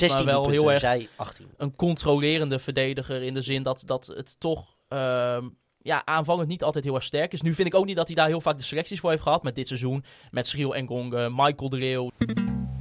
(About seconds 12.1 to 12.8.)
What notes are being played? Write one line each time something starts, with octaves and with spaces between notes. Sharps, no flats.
A#2 A#3
A3
G3 A#3
C2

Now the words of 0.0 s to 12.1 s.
16 maar wel heel erg zij 18. een controlerende verdediger. In de zin dat, dat het toch. ehm, ja, aanvallend niet altijd heel erg sterk is. Nu vind ik ook niet dat hij daar heel vaak de selecties voor heeft gehad. Met dit seizoen. Met Schriel en Gong. Michael de Leeuw.